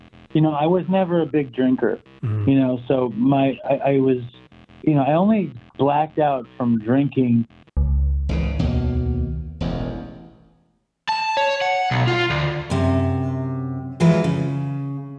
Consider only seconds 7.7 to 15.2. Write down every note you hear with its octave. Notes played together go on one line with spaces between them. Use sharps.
C#2
G#1 C#3 E3
D#2 B2 A#3
E1 A1 E2
A5
C#5
F#5
B1
F4
D2
F#2 C3
G#2 E3 F#3 G#3 F4 B4
C#3